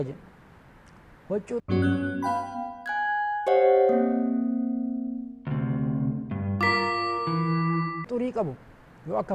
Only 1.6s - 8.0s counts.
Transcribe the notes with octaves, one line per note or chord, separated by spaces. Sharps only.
G2 F#3 B3 C#4 F#4
B3 C#4 F#6
B3 F5 G5 B5
G#5 F#6 G#6
G4 C5 C#5 D#5 F5 F#5
A#3 C4
D2 C3
G2
F4 A#4 D6 B6
E3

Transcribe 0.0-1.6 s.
jedhe. Hoccuu